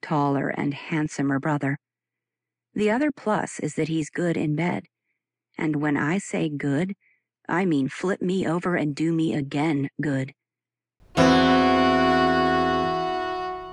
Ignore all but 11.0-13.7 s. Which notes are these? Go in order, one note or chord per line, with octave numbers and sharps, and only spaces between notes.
E2 E3 C4 F#4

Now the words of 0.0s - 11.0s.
taller and handsomer brother. The other plus is that he's good in bed. And when I say good, I mean flip me over and do me again good.